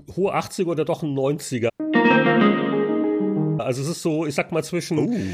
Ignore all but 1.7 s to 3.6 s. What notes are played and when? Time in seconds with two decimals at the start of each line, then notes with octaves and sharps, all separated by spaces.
1.80 D#4
1.94 A#3 F4
2.05 A#3
2.10 D#3 C4
2.26 A#3 F4
2.41 G#3 C#4
2.58 A#3
2.73 G#4
2.89 D#4
3.04 G#4
3.20 G3
3.36 D#3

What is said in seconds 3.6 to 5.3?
Also es ist so, ich sag mal zwischen, uh,